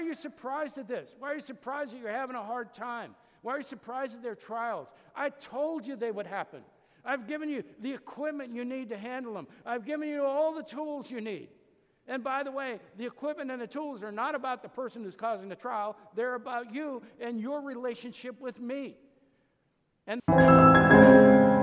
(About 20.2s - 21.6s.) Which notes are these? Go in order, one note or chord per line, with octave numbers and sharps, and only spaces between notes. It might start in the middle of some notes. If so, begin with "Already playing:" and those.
E3 C4
G#6
E6
E6
G#6
C#3 G#3 C4 G#6